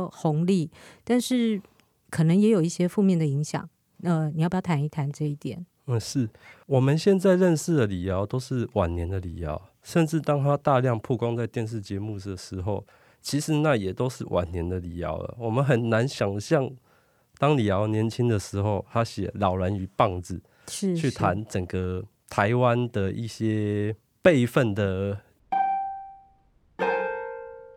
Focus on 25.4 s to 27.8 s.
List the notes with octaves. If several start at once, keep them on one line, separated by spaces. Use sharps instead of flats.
G5
A4 A#4 C5 G#5